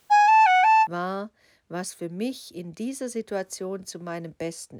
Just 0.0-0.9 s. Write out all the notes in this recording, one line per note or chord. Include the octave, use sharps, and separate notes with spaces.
G#5
A5
F#5
A5